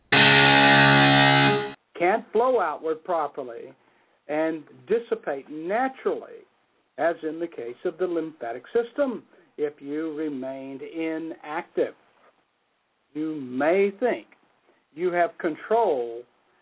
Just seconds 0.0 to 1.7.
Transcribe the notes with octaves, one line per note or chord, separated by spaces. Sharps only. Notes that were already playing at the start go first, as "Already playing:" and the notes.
C#3 G#3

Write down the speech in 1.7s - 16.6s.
can't flow outward properly and dissipate naturally, as in the case of the lymphatic system, if you remained inactive. You may think you have control